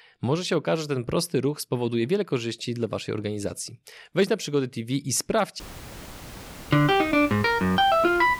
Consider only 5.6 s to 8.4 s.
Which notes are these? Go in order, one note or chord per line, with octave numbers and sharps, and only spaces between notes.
D3
G4
D#4
D4
G#2
A#4
F#2
G5
E5
F4
B5